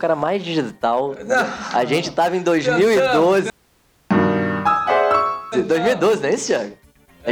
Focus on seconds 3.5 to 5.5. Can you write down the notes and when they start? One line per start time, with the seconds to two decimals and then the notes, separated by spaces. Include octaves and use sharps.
4.11 G2 B2 D#3
4.65 G#5 D#6 E6
4.86 G#4 C5 D5 E5 F#5 G#5
5.11 C#6 E6